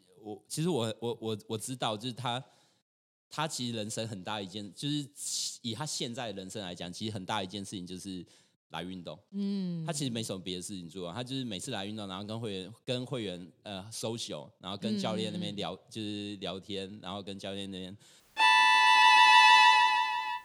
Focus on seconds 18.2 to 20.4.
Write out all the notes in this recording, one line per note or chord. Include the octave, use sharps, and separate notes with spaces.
A5 B5